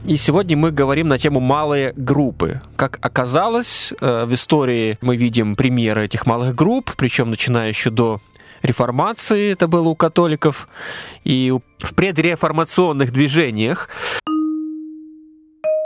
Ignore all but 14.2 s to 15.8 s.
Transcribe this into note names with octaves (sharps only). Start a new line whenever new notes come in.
D#4
D#5